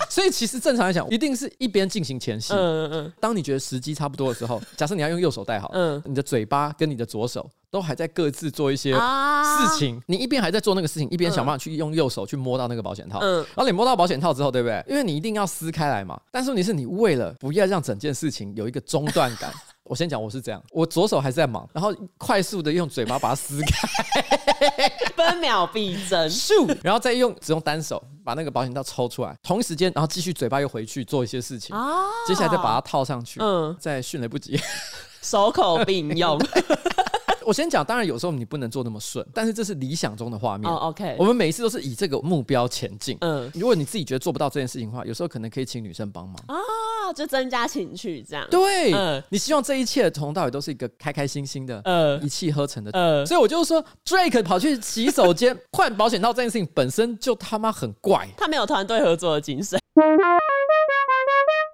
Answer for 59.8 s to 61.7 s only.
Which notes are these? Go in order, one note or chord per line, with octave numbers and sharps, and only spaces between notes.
D#4
G4
F4
D#5
C#5
D#5
C#5
C5
C#5
D#5